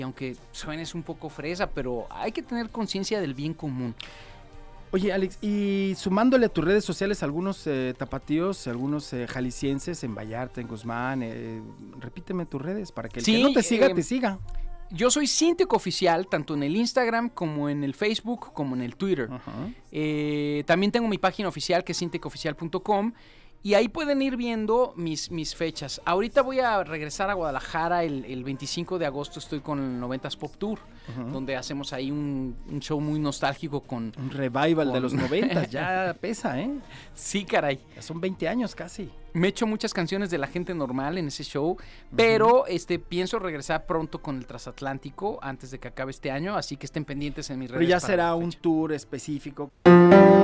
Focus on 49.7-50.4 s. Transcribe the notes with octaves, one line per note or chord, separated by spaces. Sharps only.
F3
G3